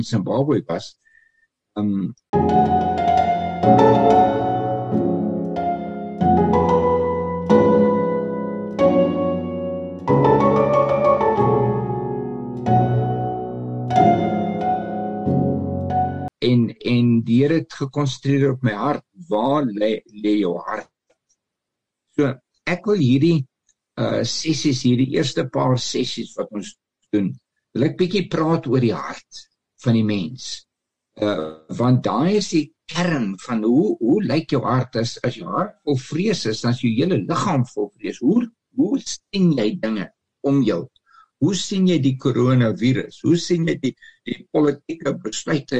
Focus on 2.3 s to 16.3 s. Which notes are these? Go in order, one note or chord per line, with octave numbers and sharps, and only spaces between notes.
F1 F2 D3 F#3 G#4 G#5
F#5
F#5
F#5
F5
F#5
F5
B1 A2 G#3 C#4 F#5
A4 A5
F5
F#5
G#2 F3 A3 C#4
F5
F1 F2 D3 F3 B3 F#5
G#4 G#5
B4 B5
B4 B5
A1 G#2 F3 G#3 C#4 B4 B5
F#2 F3 B3 D4 C#5 C#6
C#2 C#3 G#3 D4 B4 B5
A4 A5
C#5 C#6
D5 D6
C#5 C#6
D5 D6
C#5 C#6
A4 A5
C#2 B2 F#3 B3 G#4 G#5
B1 B2 A3 F#5
F#5
A1 G#2 F3 G#3 F5
F#5
F#1 F#2 C#3 G#3 B3
F#5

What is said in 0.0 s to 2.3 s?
Zimbabwe was. Um